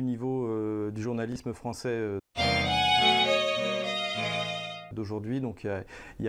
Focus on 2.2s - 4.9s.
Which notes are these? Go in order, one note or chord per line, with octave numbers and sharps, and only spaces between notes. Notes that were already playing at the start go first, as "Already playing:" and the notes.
E2 C3 D#3 G3 A#3 F5 G5
F#5 G#5
B2 F#3 A3
C#5 D#5
B2 G3 A#3
D#5 F5
A2 E3 G#3